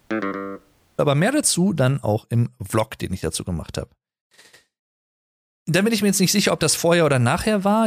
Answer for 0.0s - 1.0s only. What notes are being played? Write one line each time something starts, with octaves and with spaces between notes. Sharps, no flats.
A2
G2
G2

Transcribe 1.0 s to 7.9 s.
Aber mehr dazu dann auch im Vlog, den ich dazu gemacht habe. Da bin ich mir jetzt nicht sicher, ob das vorher oder nachher war.